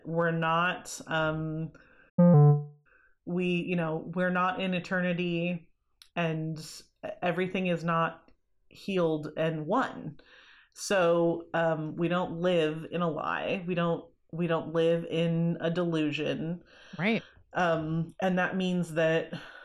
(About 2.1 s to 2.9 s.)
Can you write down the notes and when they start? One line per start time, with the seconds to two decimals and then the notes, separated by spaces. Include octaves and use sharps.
2.18 F3
2.34 D3